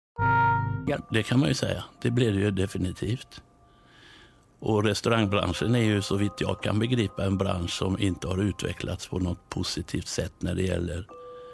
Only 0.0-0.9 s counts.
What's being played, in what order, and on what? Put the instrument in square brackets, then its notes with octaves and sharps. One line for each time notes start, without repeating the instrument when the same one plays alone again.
[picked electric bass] G#1 C3 [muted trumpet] A#4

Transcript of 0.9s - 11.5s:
Kan, det kan man ju säga. Det blev det ju definitivt. Och restaurangbranschen är ju så vitt jag kan begripa en bransch som inte har utvecklats på något positivt sätt när det gäller